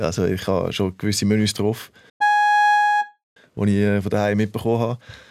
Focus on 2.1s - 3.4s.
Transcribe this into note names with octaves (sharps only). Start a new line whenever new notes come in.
G#5